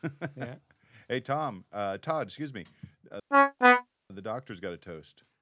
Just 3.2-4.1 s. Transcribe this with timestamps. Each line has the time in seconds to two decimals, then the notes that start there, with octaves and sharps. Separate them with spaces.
3.33 C#4
3.63 B3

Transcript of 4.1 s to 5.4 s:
the doctor's got a toast.